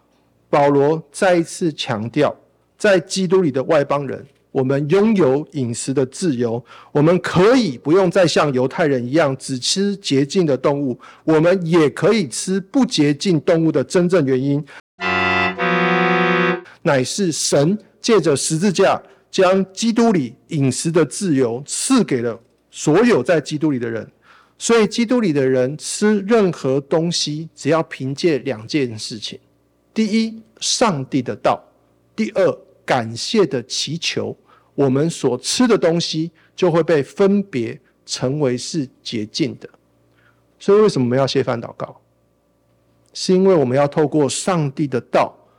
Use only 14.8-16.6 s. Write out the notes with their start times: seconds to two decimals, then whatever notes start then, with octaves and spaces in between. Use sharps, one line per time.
15.01 F#2 F4 F5 A5 B5
15.57 F3 F#3 B3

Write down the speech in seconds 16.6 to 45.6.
乃是神借着十字架将基督里饮食的自由赐给了所有在基督里的人。所以，基督里的人吃任何东西，只要凭借两件事情：第一，上帝的道。第二，感谢的祈求，我们所吃的东西就会被分别成为是洁净的。所以，为什么我们要谢饭祷告？是因为我们要透过上帝的道